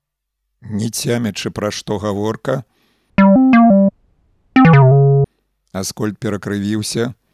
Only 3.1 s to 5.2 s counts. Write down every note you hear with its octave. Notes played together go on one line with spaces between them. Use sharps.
G3
C4
A#3
G3
C4
E3
C#3
C3
C#3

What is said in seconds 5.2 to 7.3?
Аскольд перакрывіўся,